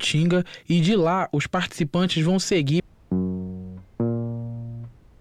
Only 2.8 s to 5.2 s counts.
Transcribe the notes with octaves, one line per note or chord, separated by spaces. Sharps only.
F#2
A#2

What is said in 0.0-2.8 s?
Tinga e de lá os participantes vão seguir